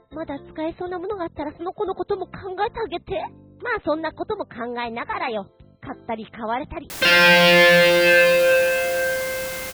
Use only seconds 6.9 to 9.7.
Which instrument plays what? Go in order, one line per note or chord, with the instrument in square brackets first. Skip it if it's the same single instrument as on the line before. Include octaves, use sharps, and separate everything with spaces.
[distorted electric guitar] C5 F5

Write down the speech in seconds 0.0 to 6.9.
まだ使えそうなものがあったらその子のことも考えてあげて。まあそんなことも考えながらよ。買ったり買われたり。